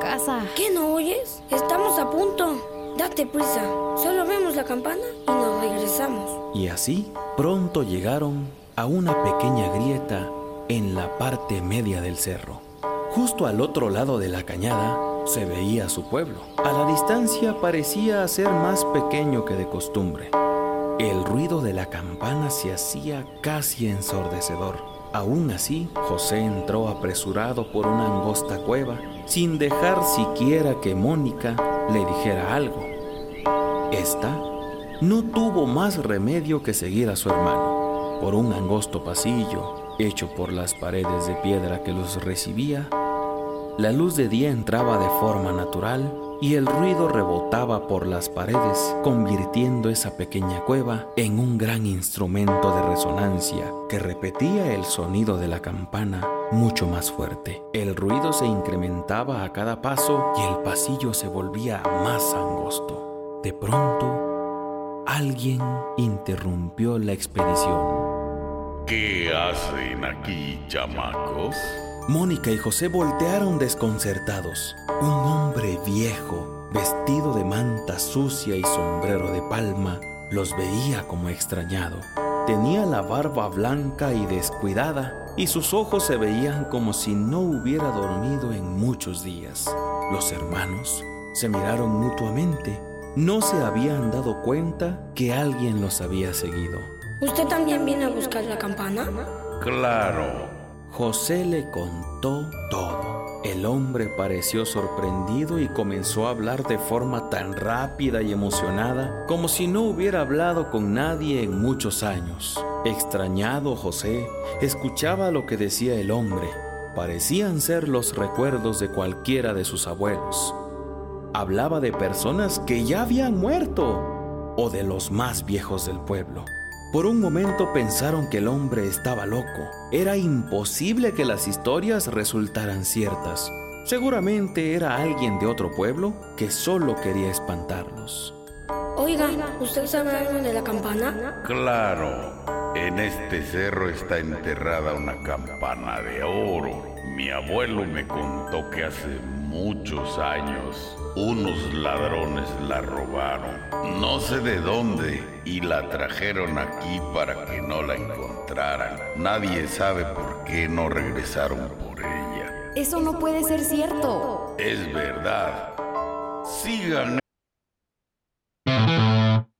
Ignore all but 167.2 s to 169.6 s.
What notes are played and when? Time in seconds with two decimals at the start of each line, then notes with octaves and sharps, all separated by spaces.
168.67 C3
168.77 A2
168.87 E3
168.97 A2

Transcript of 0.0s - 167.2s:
casa. ¿Qué no oyes? Estamos a punto. Date prisa. Solo vemos la campana y nos regresamos. Y así pronto llegaron a una pequeña grieta en la parte media del cerro. Justo al otro lado de la cañada se veía su pueblo. A la distancia parecía ser más pequeño que de costumbre. El ruido de la campana se hacía casi ensordecedor. Aún así, José entró apresurado por una angosta cueva, sin dejar siquiera que Mónica le dijera algo. Esta no tuvo más remedio que seguir a su hermano. Por un angosto pasillo, hecho por las paredes de piedra que los recibía, la luz de día entraba de forma natural y el ruido rebotaba por las paredes, convirtiendo esa pequeña cueva en un gran instrumento de resonancia que repetía el sonido de la campana mucho más fuerte. El ruido se incrementaba a cada paso y el pasillo se volvía más angosto. De pronto, alguien interrumpió la expedición. ¿Qué hacen aquí, chamacos? Mónica y José voltearon desconcertados. Un hombre viejo, vestido de manta sucia y sombrero de palma, los veía como extrañado. Tenía la barba blanca y descuidada y sus ojos se veían como si no hubiera dormido en muchos días. Los hermanos se miraron mutuamente. No se habían dado cuenta que alguien los había seguido. ¿Usted también viene a buscar la campana? Claro. José le contó todo. El hombre pareció sorprendido y comenzó a hablar de forma tan rápida y emocionada como si no hubiera hablado con nadie en muchos años. Extrañado José, escuchaba lo que decía el hombre. Parecían ser los recuerdos de cualquiera de sus abuelos. Hablaba de personas que ya habían muerto o de los más viejos del pueblo. Por un momento pensaron que el hombre estaba loco. Era imposible que las historias resultaran ciertas. Seguramente era alguien de otro pueblo que solo quería espantarlos. Oiga, ¿usted sabe algo de la campana? Claro, en este cerro está enterrada una campana de oro. Mi abuelo me contó que hace muchos años unos ladrones la robaron. No sé de dónde y la trajeron aquí para que no la encontraran. Nadie sabe por qué no regresaron por ella. Eso no puede ser cierto. Es verdad. Sigan